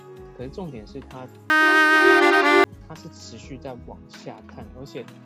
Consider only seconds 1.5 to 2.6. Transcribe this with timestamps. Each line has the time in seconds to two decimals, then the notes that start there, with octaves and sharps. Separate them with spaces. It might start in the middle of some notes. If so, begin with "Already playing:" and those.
Already playing: D#4
1.59 F4 G4
1.90 F4 G4
2.20 D4 F4 G4
2.31 D#4
2.43 D4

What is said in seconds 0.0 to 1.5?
可是重点是他